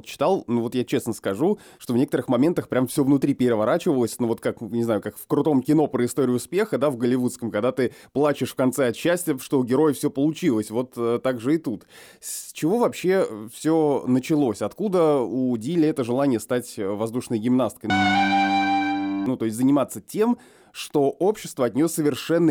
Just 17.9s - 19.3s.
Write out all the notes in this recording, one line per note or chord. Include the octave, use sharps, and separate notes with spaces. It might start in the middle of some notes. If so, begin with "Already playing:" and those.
Already playing: G2 F#5
G5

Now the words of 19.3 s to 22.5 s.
Ну, то есть заниматься тем, что общество от нее совершенно